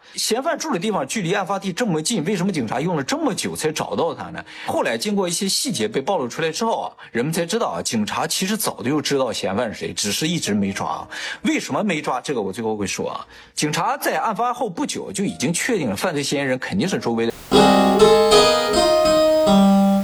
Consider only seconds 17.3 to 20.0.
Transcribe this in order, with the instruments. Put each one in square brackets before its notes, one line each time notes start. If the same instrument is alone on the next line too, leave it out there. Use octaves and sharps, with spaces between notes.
[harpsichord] C2 G3 G#3 F#4
G#3 A4
B3 G#4 A#4 D#5 F5 G5
D#4 F4
D#4
G3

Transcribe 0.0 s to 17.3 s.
嫌犯住的地方距离案发地这么近，为什么警察用了这么久才找到他呢？后来经过一些细节被暴露出来之后啊，人们才知道啊，警察其实早就知道嫌犯是谁，只是一直没抓。为什么没抓？这个我最后会说啊。警察在案发后不久就已经确定了犯罪嫌疑人肯定是周围的。